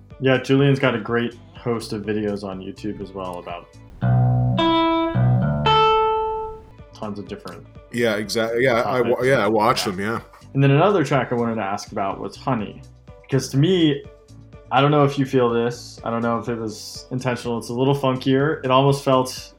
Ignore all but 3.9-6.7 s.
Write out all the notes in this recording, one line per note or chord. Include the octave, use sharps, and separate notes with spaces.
B1
E4
B1
D2
A4